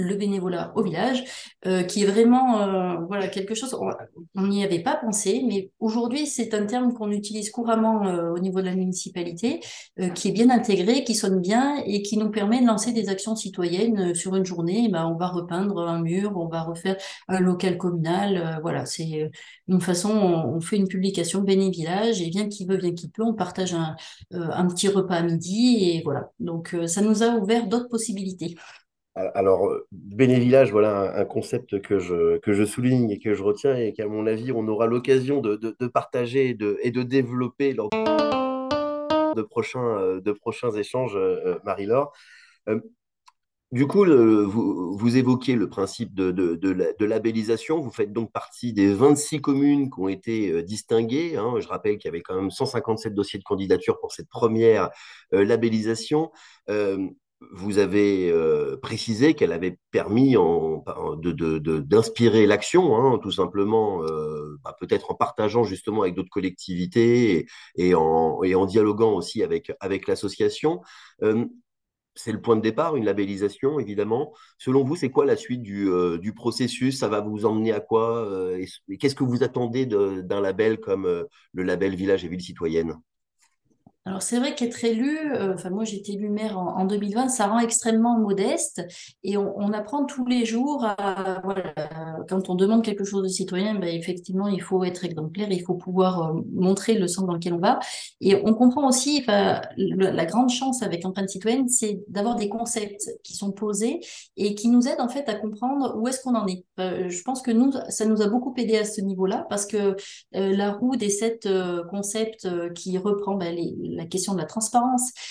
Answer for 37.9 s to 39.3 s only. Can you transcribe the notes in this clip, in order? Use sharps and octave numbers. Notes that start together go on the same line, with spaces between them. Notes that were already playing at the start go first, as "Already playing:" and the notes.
A3
D#4
D4
C4
D4
D#4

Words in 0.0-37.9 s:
le bénévolat au village, euh, qui est vraiment euh, voilà quelque chose. On n'y avait pas pensé, mais aujourd'hui c'est un terme qu'on utilise couramment euh, au niveau de la municipalité, qui est bien intégré, qui sonne bien et qui nous permet de lancer des actions citoyennes sur une journée. ben, on va repeindre un mur, on va refaire un local communal. voilà, c'est une façon. On, fait une publication béné village et bien qui veut, bien qui peut, on partage un, un petit repas à midi et voilà. Donc ça nous a ouvert d'autres possibilités. Alors, euh, Bénévillage, voilà un, concept que je, que je souligne et que je retiens et qu'à mon avis, on aura l'occasion de, de, partager et de, de développer lors